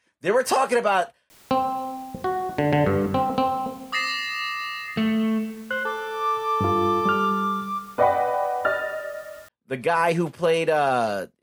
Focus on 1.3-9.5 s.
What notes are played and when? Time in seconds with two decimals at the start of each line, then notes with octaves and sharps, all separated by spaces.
1.51 C4
2.24 F#4
2.58 D3
2.73 D3
2.86 G2
3.14 C4
3.38 C4
3.92 D6 D#6 A6 A#6 C7 E7
4.97 A3
5.71 C5 F#6
5.85 A4 D6
6.61 G2 F4
7.05 G3 F6
7.98 B4 D5 D#5 F#5 G5 B5
8.65 D5 D#5 F6 A6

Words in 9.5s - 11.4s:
the guy who played uh